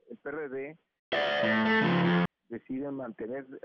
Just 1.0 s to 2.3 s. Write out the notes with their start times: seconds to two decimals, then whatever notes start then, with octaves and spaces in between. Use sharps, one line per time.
1.13 D5 E5
1.43 A2
1.65 A3
1.81 C#3 F3
2.04 F2